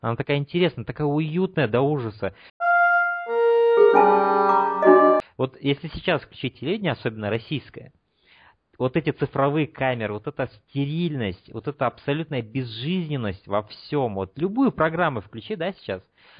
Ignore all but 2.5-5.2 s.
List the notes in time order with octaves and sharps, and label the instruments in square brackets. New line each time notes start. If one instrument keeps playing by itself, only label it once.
[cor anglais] F5
A#4
[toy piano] G#4
[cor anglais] G3 [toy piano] C#4 G#5 A5
[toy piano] A#5 D6
[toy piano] D4 F#4 D#5 [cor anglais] D5